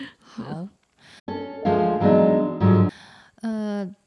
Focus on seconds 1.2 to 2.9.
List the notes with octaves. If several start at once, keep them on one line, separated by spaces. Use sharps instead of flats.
C#4 A4
D2 F3 G#3 A3 F5
E3 F#3 G#3 B3 D4 D#4
G#2 D3 F3 F#3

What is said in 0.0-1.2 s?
好。